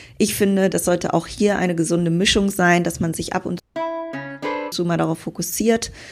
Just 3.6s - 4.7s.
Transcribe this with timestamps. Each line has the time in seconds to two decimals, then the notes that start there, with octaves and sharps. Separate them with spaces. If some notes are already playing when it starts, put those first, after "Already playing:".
3.76 E4
4.13 C#3 C#4
4.42 D4 G#4 A4 B4 C5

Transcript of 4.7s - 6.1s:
zu mal darauf fokussiert,